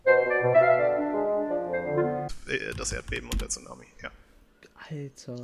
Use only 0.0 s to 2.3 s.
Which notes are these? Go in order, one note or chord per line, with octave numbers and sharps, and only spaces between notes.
B2 C5
B2
D5
B2
E5
B2 F5
E5
D3 D5
D4
G#3
D4
F3 D5
F2
C5
D3
F4
B3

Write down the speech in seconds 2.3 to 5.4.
äh, das Erdbeben und der Tsunami, ja. Alter.